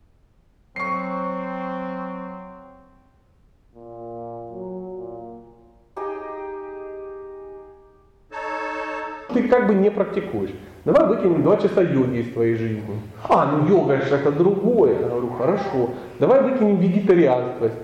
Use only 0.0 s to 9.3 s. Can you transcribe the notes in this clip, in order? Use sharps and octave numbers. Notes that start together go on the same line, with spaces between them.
F#3 C4 C#6 C7
A#2
F#3
A#2
D#4 G4 G#4 D#5
D#4 A4 C#5 A5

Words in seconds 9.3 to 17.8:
ты как бы не практикуешь. Давай выкинем два часа йоги из твоей жизни. А, ну йога же это другое. Я говорю, хорошо. Давай выкинем вегетарианство.